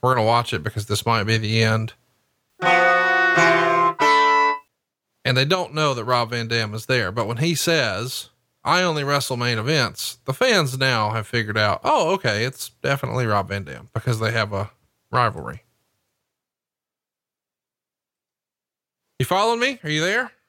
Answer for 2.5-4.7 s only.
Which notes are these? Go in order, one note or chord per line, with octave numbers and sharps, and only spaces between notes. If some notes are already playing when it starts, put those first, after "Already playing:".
F3 B3 F#4
C3 E3 F4
A3 D4 A4 B5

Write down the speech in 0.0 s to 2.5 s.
we're going to watch it because this might be the end.